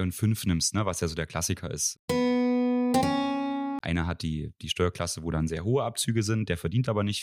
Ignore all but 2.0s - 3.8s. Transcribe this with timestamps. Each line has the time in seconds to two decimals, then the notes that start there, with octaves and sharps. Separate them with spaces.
2.09 B3
2.94 C4
3.03 C#4